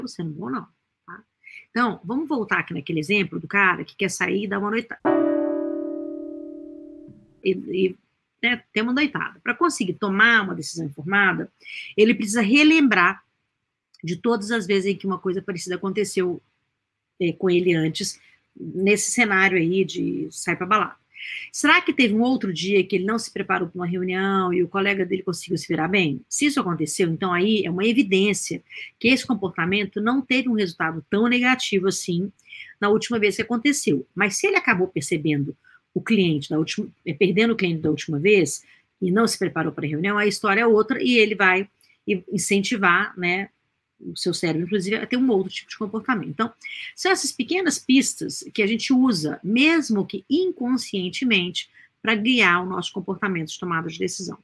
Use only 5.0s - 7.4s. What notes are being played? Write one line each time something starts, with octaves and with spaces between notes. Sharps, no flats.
D4 E4 F#4 D5 D#5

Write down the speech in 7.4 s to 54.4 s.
E, né, ter uma noitada. Para conseguir tomar uma decisão informada, ele precisa relembrar de todas as vezes em que uma coisa parecida aconteceu é, com ele antes, nesse cenário aí de sair para balada. Será que teve um outro dia que ele não se preparou para uma reunião e o colega dele conseguiu se virar bem? Se isso aconteceu, então aí é uma evidência que esse comportamento não teve um resultado tão negativo assim na última vez que aconteceu. Mas se ele acabou percebendo o cliente da última, eh, perdendo o cliente da última vez e não se preparou para a reunião, a história é outra e ele vai incentivar, né, o seu cérebro, inclusive, a ter um outro tipo de comportamento. Então, são essas pequenas pistas que a gente usa, mesmo que inconscientemente, para guiar o nosso comportamento de tomada de decisão.